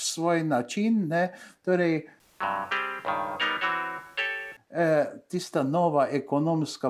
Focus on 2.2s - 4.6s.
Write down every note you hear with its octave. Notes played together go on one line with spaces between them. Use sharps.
G2 C3 F#3
G3 C4 G4 G#4
C#2 G2 D#3
G3 B3 D#4 A#4 C#5
E3 C4 F#4 C#5
G4 A4 C#5